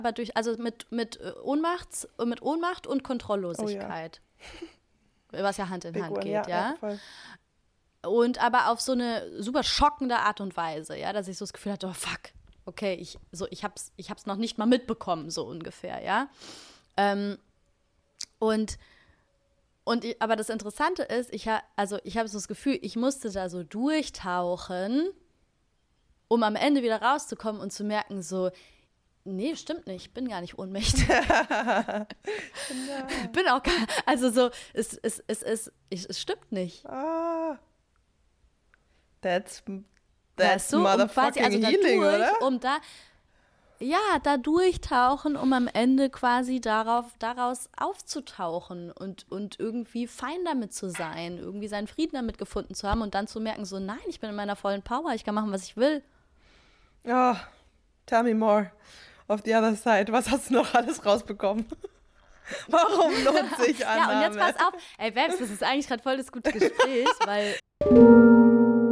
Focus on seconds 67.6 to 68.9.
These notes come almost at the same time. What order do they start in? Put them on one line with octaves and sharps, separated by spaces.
D5 G#4 B3 A#4 A#3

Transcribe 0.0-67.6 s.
aber durch, also mit, mit, äh, Ohnmachts, mit Ohnmacht und Kontrolllosigkeit, oh ja. was ja Hand in Big Hand one, geht, ja. ja und aber auf so eine super schockende Art und Weise, ja, dass ich so das Gefühl hatte, oh fuck, okay, ich, so, ich hab's, ich hab's noch nicht mal mitbekommen, so ungefähr, ja. Ähm, und, und aber das Interessante ist, ich ha, also ich habe so das Gefühl, ich musste da so durchtauchen, um am Ende wieder rauszukommen und zu merken, so, nee, stimmt nicht, ich bin gar nicht ohnmächtig. bin auch gar, also so, es, es, es, es, es stimmt nicht. Ah. That's That's weißt du, um quasi, also healing, dadurch, oder? um da, ja, da durchtauchen, um am Ende quasi darauf, daraus aufzutauchen und, und irgendwie fein damit zu sein, irgendwie seinen Frieden damit gefunden zu haben und dann zu merken, so, nein, ich bin in meiner vollen Power, ich kann machen, was ich will. Oh, tell me more. Auf the other side, was hast du noch alles rausbekommen? Warum lohnt sich Annahme? ja, und jetzt pass auf. Ey, Babs, das ist eigentlich gerade voll das gute Gespräch, weil,